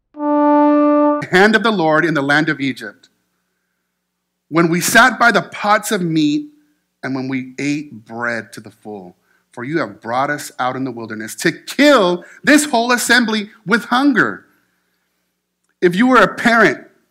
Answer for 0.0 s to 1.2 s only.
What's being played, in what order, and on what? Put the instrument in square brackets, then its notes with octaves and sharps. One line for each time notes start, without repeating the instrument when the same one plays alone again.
[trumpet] D4